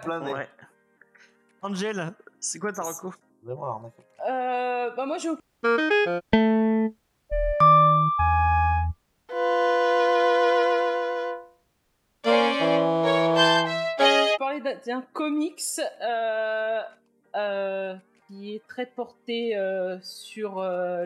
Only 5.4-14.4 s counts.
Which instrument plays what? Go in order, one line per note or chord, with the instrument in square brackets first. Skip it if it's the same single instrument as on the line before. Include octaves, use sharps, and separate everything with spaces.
[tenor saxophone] A#3
D#4
G#4
F3
[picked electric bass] A3
[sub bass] D#1 [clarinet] D5
[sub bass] D#3 [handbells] D6
[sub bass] E2 [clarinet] G#5
[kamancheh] F4 B4
[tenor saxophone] A#3 [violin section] C#4 C5 D5
[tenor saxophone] E3
[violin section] A#4 C#5
A5 C6 G6
E5
[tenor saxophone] C#4 [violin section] G#4 D#5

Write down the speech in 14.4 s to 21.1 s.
parler d'un- comics euh, euh, qui est très porté euh, sur euh,